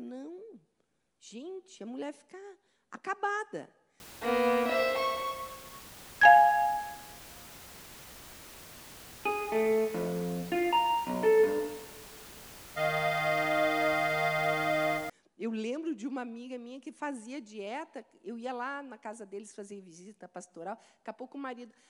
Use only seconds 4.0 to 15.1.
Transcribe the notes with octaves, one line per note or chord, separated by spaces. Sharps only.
A#3 B3
C5 E5
C#6
F5 G#5 G#6
G#4
A3
F2
F4
A#5
B1
A4
G2
D#3 D#5 F5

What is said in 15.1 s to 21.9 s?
Eu lembro de uma amiga minha que fazia dieta, eu ia lá na casa deles fazer visita pastoral, daqui a pouco o marido,